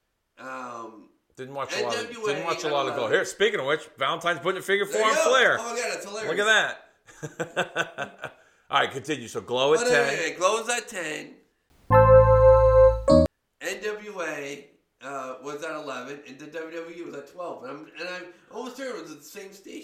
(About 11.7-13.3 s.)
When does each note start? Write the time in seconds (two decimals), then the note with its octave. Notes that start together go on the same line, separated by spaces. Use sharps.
11.90 A1 C5 A5 E6
13.08 E2 D#4 C#5